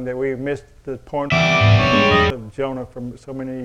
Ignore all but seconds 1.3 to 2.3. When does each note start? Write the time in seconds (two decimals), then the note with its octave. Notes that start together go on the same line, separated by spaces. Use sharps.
1.32 E3 G3 B3 E5 D6
1.60 G#2
1.79 F1 D4 C#5
1.93 G#3 D4
2.11 E2 F#3 D#5